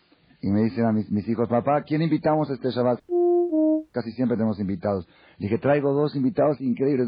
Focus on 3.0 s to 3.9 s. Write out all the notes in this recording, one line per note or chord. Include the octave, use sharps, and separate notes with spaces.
F4
D#4